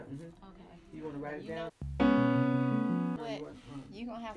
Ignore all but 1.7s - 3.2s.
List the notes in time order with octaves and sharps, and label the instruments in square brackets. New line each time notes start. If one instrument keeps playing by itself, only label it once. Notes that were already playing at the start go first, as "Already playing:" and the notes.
[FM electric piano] C#2
[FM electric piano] G#3 [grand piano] B3 C#4
[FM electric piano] B2
C3
C3
A3
F3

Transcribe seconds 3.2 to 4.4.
Know what? You, want, um, you gonna have.